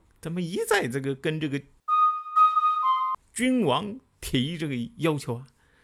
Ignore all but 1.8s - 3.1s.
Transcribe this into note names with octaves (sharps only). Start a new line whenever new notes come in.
D#6
D#6
D#6
C6